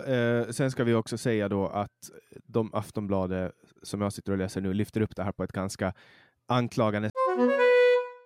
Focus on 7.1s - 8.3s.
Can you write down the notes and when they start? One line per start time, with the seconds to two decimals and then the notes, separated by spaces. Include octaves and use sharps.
7.17 C5
7.27 F#4
7.37 B3
7.48 C#5
7.58 B4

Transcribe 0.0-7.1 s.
eh, sen ska vi också säga då att de Aftonbladet som jag sitter och läser nu lyfter upp det här på ett ganska anklagande